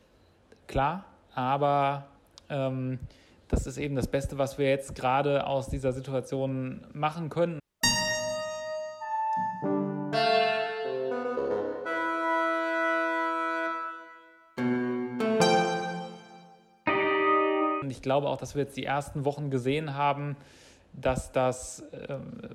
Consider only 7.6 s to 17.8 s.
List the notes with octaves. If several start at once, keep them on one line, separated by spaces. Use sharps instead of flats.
D#5 A#5
A5
D3 G3 D4
A3 F5 G6
C3
B3
B3
C#2
G#2
E4 B4 E5
B2
A3
F3 G5
D#4 G4 D5 D#5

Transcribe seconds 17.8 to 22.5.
Und ich glaube auch, dass wir jetzt die ersten Wochen gesehen haben, dass das äh,